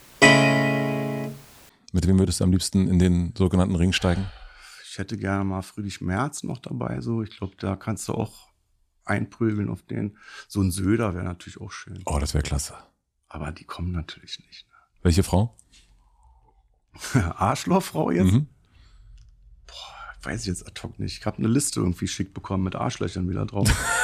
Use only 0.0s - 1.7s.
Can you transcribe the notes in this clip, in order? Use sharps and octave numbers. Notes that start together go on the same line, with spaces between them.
A2 C#3 G#3 C#4 D#5 B5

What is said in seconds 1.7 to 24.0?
Mit wem würdest du am liebsten in den sogenannten Ring steigen? Ich hätte gerne mal Friedrich Merz noch dabei, so. Ich glaube, da kannst du auch einprügeln auf den. So ein Söder wäre natürlich auch schön. Oh, das wäre klasse. Aber die kommen natürlich nicht. Ne? Welche Frau? Arschlochfrau jetzt? Mhm. Weiß ich jetzt ad hoc nicht. Ich habe eine Liste irgendwie schick bekommen mit Arschlöchern wieder drauf.